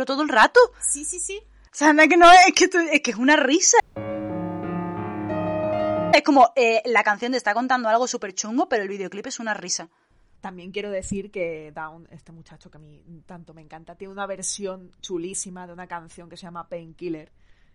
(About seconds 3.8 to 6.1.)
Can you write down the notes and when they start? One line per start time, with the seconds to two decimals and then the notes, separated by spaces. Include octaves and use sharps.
3.96 G#2 C#5
4.29 F3
4.63 F3
4.97 G#2
5.29 F3 D#5
5.47 D#5
5.63 G#2 D#5
5.73 F5
5.79 D#5
5.96 F3